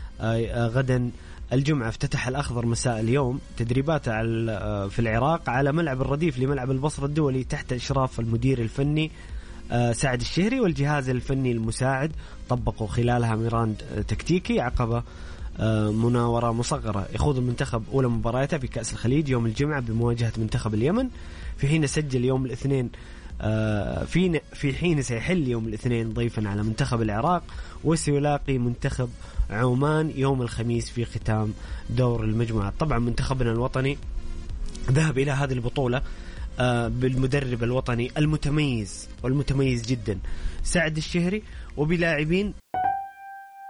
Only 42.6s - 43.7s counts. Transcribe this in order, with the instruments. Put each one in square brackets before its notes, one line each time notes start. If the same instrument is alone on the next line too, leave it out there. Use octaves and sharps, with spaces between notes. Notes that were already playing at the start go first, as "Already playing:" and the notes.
[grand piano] F#5
G5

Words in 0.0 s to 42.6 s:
آه، آه، غدا الجمعة. افتتح الأخضر مساء اليوم. تدريبات على آه، في العراق على ملعب الرديف لملعب البصرة الدولي تحت إشراف المدير الفني آه، سعد الشهري والجهاز الفني المساعد طبقوا خلالها ميراند آه، تكتيكي عقب آه، مناورة مصغرة. يخوض المنتخب أولى مبارياته في كأس الخليج يوم الجمعة بمواجهة منتخب اليمن في حين سجل يوم الاثنين آه، في في حين سيحل يوم الاثنين ضيفا على منتخب العراق وسيلاقي منتخب عمان يوم الخميس في ختام دور المجموعات. طبعا منتخبنا الوطني ذهب إلى هذه البطولة آه، بالمدرب الوطني المتميز والمتميز جدا سعد الشهري. وبلاعبين